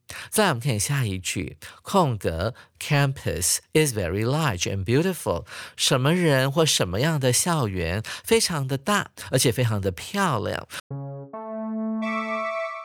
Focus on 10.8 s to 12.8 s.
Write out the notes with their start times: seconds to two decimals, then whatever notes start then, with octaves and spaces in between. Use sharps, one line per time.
10.90 C#3
11.33 A3
12.02 E5 C#6 D6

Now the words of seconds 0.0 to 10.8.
再我们看下一句，空格 campus is very large and beautiful。什么人或什么样的校园非常的大，而且非常的漂亮。